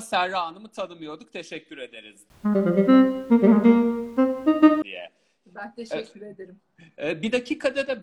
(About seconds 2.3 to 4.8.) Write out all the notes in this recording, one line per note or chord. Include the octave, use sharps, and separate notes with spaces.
G#3
G3
F3
G3
C4
A#3
G3
A#3
G#3
A#3
C4
D#4
D#4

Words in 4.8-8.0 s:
diye. Ben teşekkür evet. ederim. Ee, bir dakikada da